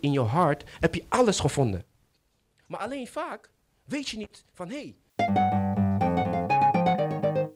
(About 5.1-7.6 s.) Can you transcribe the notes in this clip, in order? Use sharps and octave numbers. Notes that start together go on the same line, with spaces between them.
F5
G2
F#5
G2
G2
F2 G5
F#5
F2
F5
C#3 G#5
G#5
F3 G5
F#5
D#3 D5
C#5
D#3 D5
C5